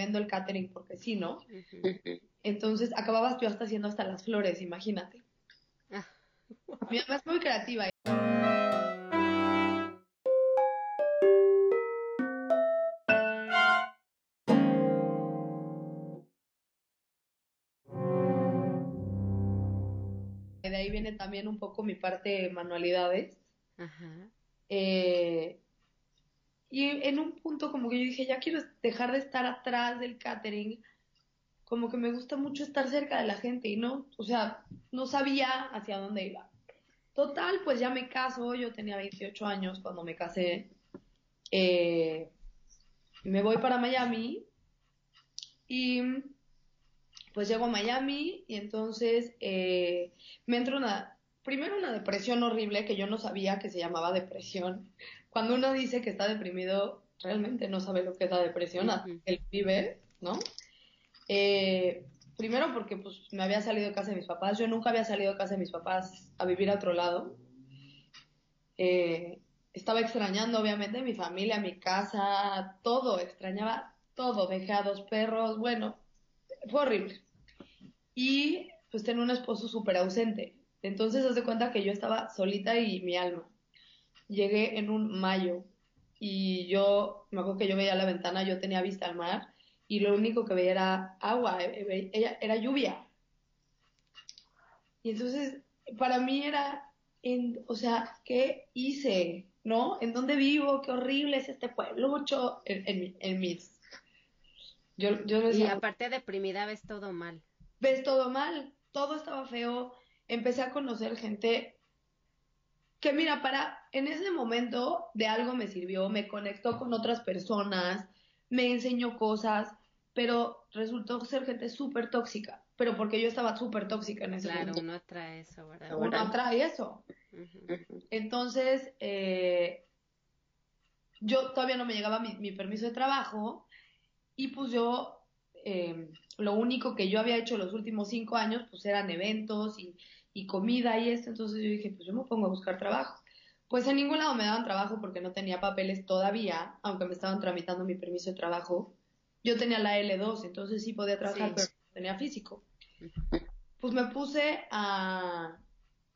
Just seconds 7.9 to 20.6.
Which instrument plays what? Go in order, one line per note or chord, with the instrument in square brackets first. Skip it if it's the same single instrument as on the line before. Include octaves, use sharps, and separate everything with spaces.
[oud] A#2 [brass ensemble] G#3 C4 D#5
[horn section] E5
[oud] F#3
[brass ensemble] G2 [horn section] E4
[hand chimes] C5
G#5
D5
G4
A#4
C4
E5
[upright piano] A3 F#6 E7
[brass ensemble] F5 [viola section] F#5 C6
[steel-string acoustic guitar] D#3 F3 G#3 A#3 C4 C#4
[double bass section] A#2 C#3 F3 F#3 C4
C2 G2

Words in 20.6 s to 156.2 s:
y de ahí viene también un poco mi parte de manualidades. Ajá. Eh, y en un punto como que yo dije, ya quiero dejar de estar atrás del catering, como que me gusta mucho estar cerca de la gente y no, o sea, no sabía hacia dónde iba. Total, pues ya me caso, yo tenía 28 años cuando me casé. Eh, me voy para Miami y pues llego a Miami y entonces eh, me entra una, primero una depresión horrible que yo no sabía que se llamaba depresión. Cuando uno dice que está deprimido, realmente no sabe lo que es la depresión, él vive, ¿no? Eh, primero porque pues me había salido de casa de mis papás, yo nunca había salido de casa de mis papás a vivir a otro lado. Eh, estaba extrañando obviamente mi familia, mi casa, todo, extrañaba todo, dejé a dos perros, bueno, fue horrible. Y pues tenía un esposo súper ausente. Entonces, haz de cuenta que yo estaba solita y mi alma. Llegué en un mayo y yo, me acuerdo que yo veía la ventana, yo tenía vista al mar y lo único que veía era agua, eh, era lluvia. Y entonces, para mí era, en, o sea, ¿qué hice? ¿No? ¿En dónde vivo? Qué horrible es este pueblo, mucho en, en, en mis y aparte deprimida ves todo mal. Ves todo mal, todo estaba feo. Empecé a conocer gente que mira, para en ese momento de algo me sirvió, me conectó con otras personas, me enseñó cosas, pero resultó ser gente súper tóxica, pero porque yo estaba súper tóxica en ese momento. Claro, uno atrae eso, ¿verdad? Uno atrae eso. Entonces, eh, yo todavía no me llegaba mi permiso de trabajo y pues yo, eh, lo único que yo había hecho los últimos cinco años, pues eran eventos y, y comida y esto. Entonces yo dije, pues yo me pongo a buscar trabajo. Pues en ningún lado me daban trabajo porque no tenía papeles todavía, aunque me estaban tramitando mi permiso de trabajo. Yo tenía la L2, entonces sí podía trabajar, pero no tenía físico. Pues me puse a,